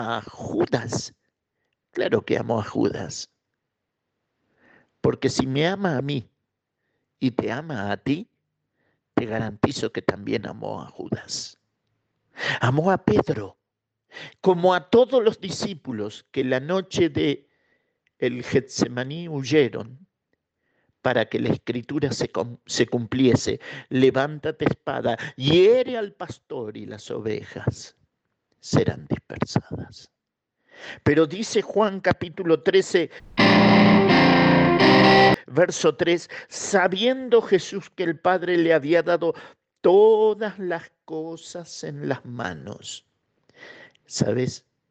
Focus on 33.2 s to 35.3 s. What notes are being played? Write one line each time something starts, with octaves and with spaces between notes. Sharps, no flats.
A#2 F3 G#3 D4 G4
D3 F3 C4 F4
C3 G3 C4 D#4 G4
G4